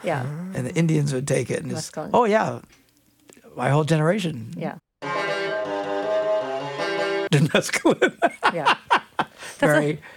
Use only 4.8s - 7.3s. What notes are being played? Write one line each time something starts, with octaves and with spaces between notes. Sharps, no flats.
C#3 F3
E3 G3
E3 G3
G#2
G2
G2
G#2
G#2
C3
C#3
E3 G3
E3 G3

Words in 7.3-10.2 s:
did mescaline. Yeah. very,